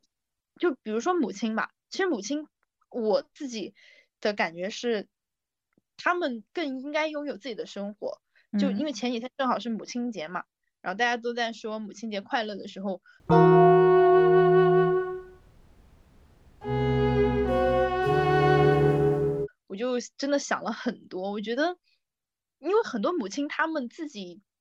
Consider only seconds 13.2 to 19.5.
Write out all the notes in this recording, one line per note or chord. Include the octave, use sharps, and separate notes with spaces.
E3 F#4 A#4 F5
C2 C3 B3 G#4
F#4 C5
D2 D3 E3 G#4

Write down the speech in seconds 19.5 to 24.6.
我就真的想了很多。我觉得，因为很多母亲她们自己。